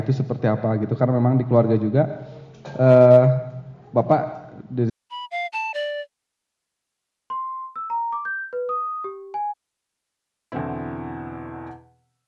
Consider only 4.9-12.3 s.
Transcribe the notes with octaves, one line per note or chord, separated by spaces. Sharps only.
B5
F5
A5
D5
C6
E6
A#5
D6
G6
B4
D#6
G4
G#5
E2 B2 D3 E3 C4 E4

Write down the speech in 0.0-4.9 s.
itu seperti apa gitu. Karena memang di keluarga juga eh, bapak dari